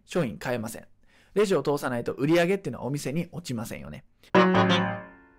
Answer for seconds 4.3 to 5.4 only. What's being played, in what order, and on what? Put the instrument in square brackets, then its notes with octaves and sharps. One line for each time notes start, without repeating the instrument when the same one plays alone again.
[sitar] A#2 [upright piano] F#3
[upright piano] A1 [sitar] A2
[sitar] F3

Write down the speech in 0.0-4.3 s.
商品買えません。レジを通さないと売り上げっていうのはお店に落ちませんよね。